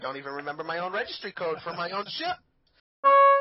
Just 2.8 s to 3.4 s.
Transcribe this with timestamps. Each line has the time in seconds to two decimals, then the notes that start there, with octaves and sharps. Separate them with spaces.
3.04 C#5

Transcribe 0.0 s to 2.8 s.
don't even remember my own registry code for my own ship.